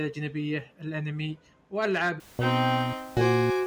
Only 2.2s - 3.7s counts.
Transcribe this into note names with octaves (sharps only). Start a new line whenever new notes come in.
B2 C4 D#4 G5
A#2 F#4 C5 G#5 D6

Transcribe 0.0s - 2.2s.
الأجنبية الأنمي وألعاب